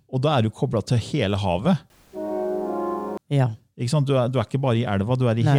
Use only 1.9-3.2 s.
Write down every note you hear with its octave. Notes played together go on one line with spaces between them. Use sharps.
G#2 F#3 D#4 F#4
C#4 F4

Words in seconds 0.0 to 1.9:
Og da er du kobla til hele havet.